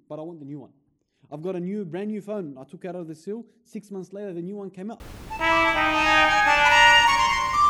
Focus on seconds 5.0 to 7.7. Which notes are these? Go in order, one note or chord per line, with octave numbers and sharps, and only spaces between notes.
A5
E4 A#5
D6
A5
D#4 G5
A5
G#5
G5
G#5
D4 A5
B5
A#5
C#6
C6
C6
D6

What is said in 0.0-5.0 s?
But I want the new one. I've got a new, brand new phone. I took out of the seal. Six months later, the new one came out.